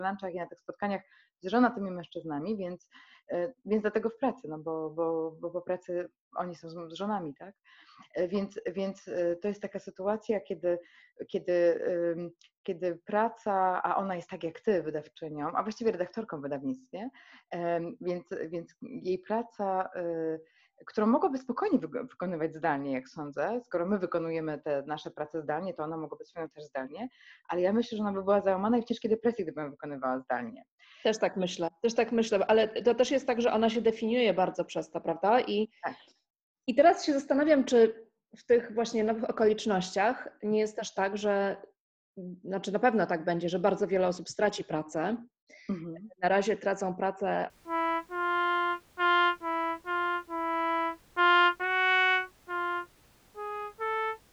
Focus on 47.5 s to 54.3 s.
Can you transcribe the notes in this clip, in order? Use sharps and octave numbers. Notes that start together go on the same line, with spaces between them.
E4
F4
F4
E4
F4
E4
F4
F#4
F4
G#4
A4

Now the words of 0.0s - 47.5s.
lunchach i na tych spotkaniach z żonatymi mężczyznami, więc, y, więc dlatego w pracy, no bo, bo, bo po pracy oni są z żonami, tak? E, więc, więc e, to jest taka sytuacja, kiedy, kiedy, kiedy praca, a ona jest tak jak ty, wydawczynią, a właściwie redaktorką w wydawnictwie, więc, więc jej praca e, którą mogłaby spokojnie wykonywać zdalnie, jak sądzę. Skoro my wykonujemy te nasze prace zdalnie, to ona mogłaby swoją też zdalnie, ale ja myślę, że ona by była załamana i w ciężkiej depresji, gdybym wykonywała zdalnie. Też tak myślę, też tak myślę, ale to też jest tak, że ona się definiuje bardzo przez to, prawda? I tak. I teraz się zastanawiam, czy w tych właśnie nowych okolicznościach nie jest też tak, że, znaczy na pewno tak będzie, że bardzo wiele osób straci pracę. Mhm. Na razie tracą pracę